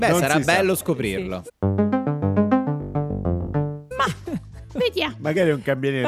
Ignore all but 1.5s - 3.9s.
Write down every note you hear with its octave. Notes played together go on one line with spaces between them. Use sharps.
G2
G#3
C4
D3
G2
G#3
C4
D3
G1
D3
G1
F2
G1
D3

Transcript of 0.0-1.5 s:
Beh, Non sarà si sa. bello scoprirlo.